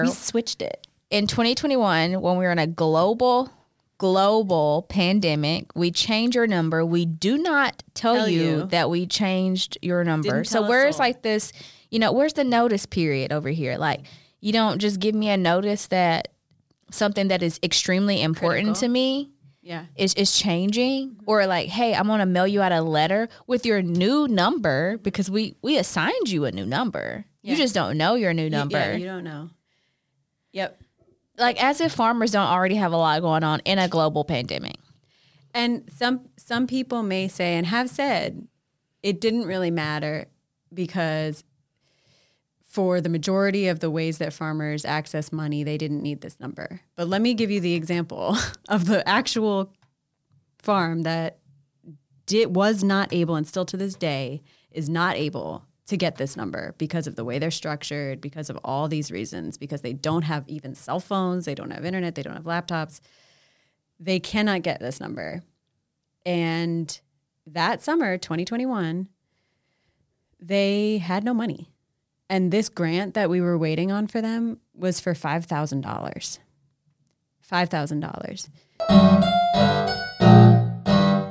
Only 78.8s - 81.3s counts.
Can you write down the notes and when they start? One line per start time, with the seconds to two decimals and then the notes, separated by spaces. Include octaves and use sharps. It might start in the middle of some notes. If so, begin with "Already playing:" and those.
Already playing: E5
78.89 F#2 D#3 G3
79.22 F5
79.54 G2 D3 G3
79.87 F#5
80.20 A#1 A#2 F3 G#3
80.86 G2 D#3 G3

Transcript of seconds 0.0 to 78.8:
We switched it. in 2021, when we were in a global, global pandemic. We change your number. We do not tell, Tell you, you. that we changed your number. So where's all. like this, you know, where's the notice period over here? Like you don't just give me a notice that something that is extremely important Critical. to me Yeah. is is changing or like hey i'm gonna mail you out a letter with your new number because we we assigned you a new number you just don't know your new number Yeah, you don't know. Yep. Like as if farmers don't already have a lot going on in a global pandemic And some some people may say and have said it didn't really matter because for the majority of the ways that farmers access money, they didn't need this number. But let me give you the example of the actual farm that did was not able and still to this day is not able to get this number because of the way they're structured, because of all these reasons, because they don't have even cell phones, they don't have internet, they don't have laptops. They cannot get this number. And that summer, 2021, they had no money. And this grant that we were waiting on for them was for $5,000. $5,000.